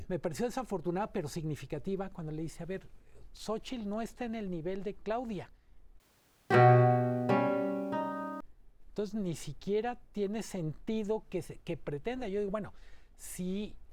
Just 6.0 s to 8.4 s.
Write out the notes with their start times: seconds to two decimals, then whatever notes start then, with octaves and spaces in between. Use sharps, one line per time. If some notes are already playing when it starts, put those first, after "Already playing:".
6.50 B2 F#4 G4
7.29 G3 C#4
7.92 D#4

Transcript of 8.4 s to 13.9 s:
Entonces ni siquiera tiene sentido que, se, que pretenda. Yo digo, bueno, si,